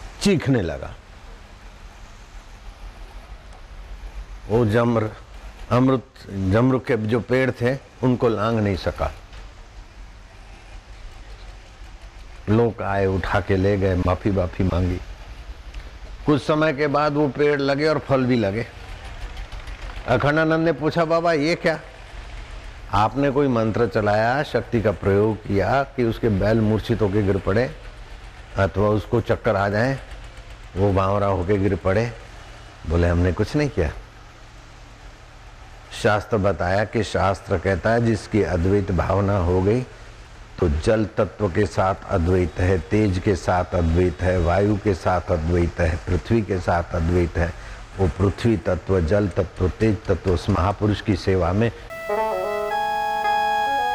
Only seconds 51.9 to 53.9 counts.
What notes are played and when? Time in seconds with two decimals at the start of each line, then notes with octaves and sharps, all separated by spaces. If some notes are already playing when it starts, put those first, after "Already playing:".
Already playing: E5
52.09 G#3
52.17 A3
52.32 F#3
52.43 G#3
52.71 A3 G#5
53.24 G#5
53.66 C#4
53.78 B3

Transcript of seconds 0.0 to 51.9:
चीखने लगा। वो जम्र, अमृत, जम्र के जो पेड़ थे, उनको लांग नहीं सका। लोग आए, उठा के ले गए माफ़ी माफ़ी मांगी। कुछ समय के बाद वो पेड़ लगे और फल भी लगे। अखंडानंद ने पूछा, बाबा, ये क्या? आपने कोई मंत्र चलाया, शक्ति का प्रयोग किया कि उसके बैल मूर्छित होकर गिर पड़े? अथवा उसको चक्कर आ जाए, वो बावरा होके गिर पड़े? बोले, हमने कुछ नहीं किया। शास्त्र बताया कि शास्त्र कहता है, जिसकी अद्वैत भावना हो गई तो जल तत्व के साथ अद्वैत है, तेज के साथ अद्वैत है, वायु के साथ अद्वैत है, पृथ्वी के साथ अद्वैत है। वो पृथ्वी तत्व, जल तत्व, तेज तत्व, उस महापुरुष की सेवा में